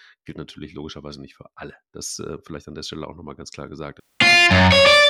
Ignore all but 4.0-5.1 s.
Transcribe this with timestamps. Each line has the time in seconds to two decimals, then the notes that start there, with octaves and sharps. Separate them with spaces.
4.22 F4
4.51 F#2
4.72 C#5
4.86 D5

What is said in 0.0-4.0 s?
Gilt natürlich logischerweise nicht für alle. Das äh, vielleicht an der Stelle auch nochmal ganz klar gesagt.